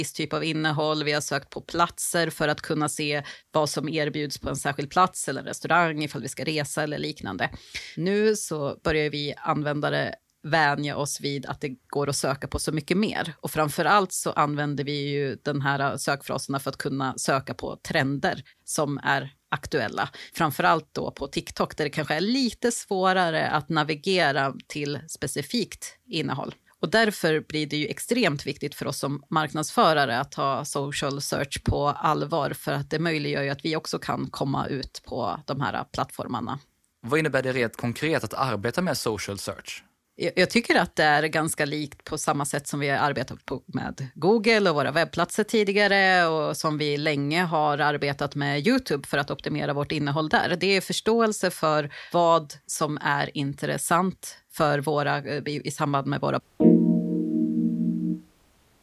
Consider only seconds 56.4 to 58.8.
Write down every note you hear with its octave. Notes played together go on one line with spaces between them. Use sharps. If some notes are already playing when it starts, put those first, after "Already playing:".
F3 A3 A#3 D#4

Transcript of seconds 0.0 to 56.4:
visst typ av innehåll. Vi har sökt på platser för att kunna se vad som erbjuds på en särskild plats eller restaurang ifall vi ska resa eller liknande. Nu så börjar vi använda det vänja oss vid att det går att söka på så mycket mer. Och framför allt så använder vi ju den här äh, sökfraserna för att kunna söka på trender som är aktuella. Framförallt då på TikTok där det kanske är lite svårare att navigera till specifikt innehåll. Och därför blir det ju extremt viktigt för oss som marknadsförare att ha social search på allvar, för att det möjliggör ju att vi också kan komma ut på de här äh, plattformarna. Vad innebär det rent konkret att arbeta med social search? Jag tycker att det är ganska likt på samma sätt som vi har arbetat på med Google och våra webbplatser tidigare och som vi länge har arbetat med YouTube för att optimera vårt innehåll där. Det är förståelse för vad som är intressant för våra, eh, i samband med våra